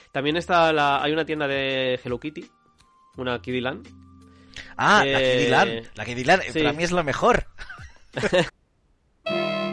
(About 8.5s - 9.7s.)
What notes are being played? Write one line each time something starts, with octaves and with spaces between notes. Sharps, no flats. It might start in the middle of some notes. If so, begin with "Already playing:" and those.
D#3 G3 F4 E5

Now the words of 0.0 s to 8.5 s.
También está la, hay una tienda de Hello Kitty, una Kiddy Land. Ah, la Eh. La Land, eh, sí. para mí es lo mejor.